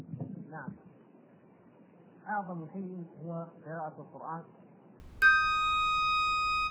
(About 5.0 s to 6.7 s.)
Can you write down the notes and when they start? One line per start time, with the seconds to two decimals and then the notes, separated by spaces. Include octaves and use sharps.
5.22 D#6 G6